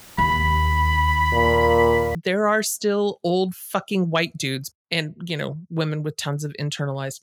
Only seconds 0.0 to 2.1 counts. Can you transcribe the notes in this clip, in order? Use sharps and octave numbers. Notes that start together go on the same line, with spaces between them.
D#2 B5
A#2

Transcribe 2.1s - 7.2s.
There are still old fucking white dudes and, you know, women with tons of internalized